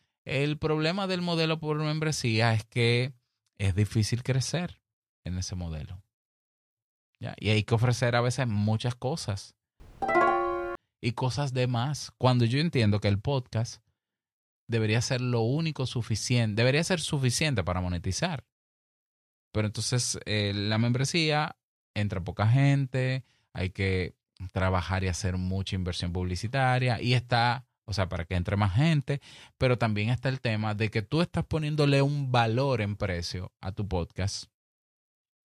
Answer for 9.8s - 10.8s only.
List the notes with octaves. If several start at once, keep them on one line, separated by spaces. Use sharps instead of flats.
G5
E5
F4
C#5
G5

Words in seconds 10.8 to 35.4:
y cosas de más. Cuando yo entiendo que el podcast debería ser lo único suficiente, debería ser suficiente para monetizar. Pero entonces eh, la membresía entra poca gente, hay que trabajar y hacer mucha inversión publicitaria y está, o sea, para que entre más gente, pero también está el tema de que tú estás poniéndole un valor en precio a tu podcast